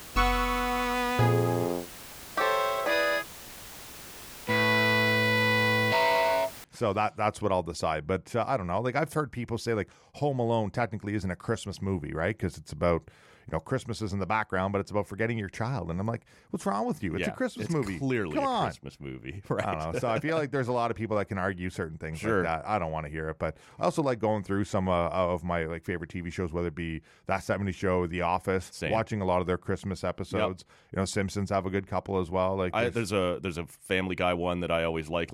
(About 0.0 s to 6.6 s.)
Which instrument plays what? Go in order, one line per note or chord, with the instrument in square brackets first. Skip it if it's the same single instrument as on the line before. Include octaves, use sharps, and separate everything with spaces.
[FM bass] F#1 [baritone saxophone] B3 [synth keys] F#5 C#6 E6
[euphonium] F2 [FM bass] A#2 [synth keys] G#4
[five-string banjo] G4 A4 [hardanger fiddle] C5 C#5 [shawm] E5
[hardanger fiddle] E4 D#6 [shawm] G#4 [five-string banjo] B4 [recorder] D5
[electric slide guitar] A2 [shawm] B4
[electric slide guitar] C#5 E5 A#5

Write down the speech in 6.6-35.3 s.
So that that's what I'll decide. But uh, I don't know. Like I've heard people say, like Home Alone technically isn't a Christmas movie, right? Because it's about you know Christmas is in the background, but it's about forgetting your child. And I'm like, what's wrong with you? It's Yeah, a Christmas it's movie. Clearly Come a on. Christmas movie, right? I don't know. So I feel like there's a lot of people that can argue certain things Sure. like that. I don't want to hear it, but I also like going through some uh, of my like favorite TV shows, whether it be That 70 Show, The Office, Same. watching a lot of their Christmas episodes. You know, Simpsons have a good couple as well. Like, I, there's- there's a there's a Family Guy one that I always like.